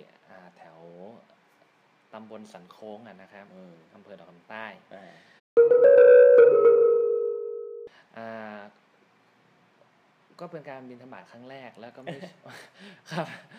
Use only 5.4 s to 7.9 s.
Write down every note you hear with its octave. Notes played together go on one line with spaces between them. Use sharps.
A#4
B4
C#5
B4
A#4
G#4
A#4